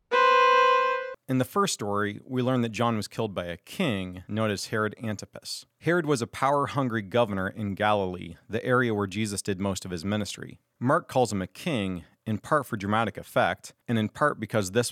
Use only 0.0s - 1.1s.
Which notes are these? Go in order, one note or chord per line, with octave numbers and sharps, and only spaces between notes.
B4 C5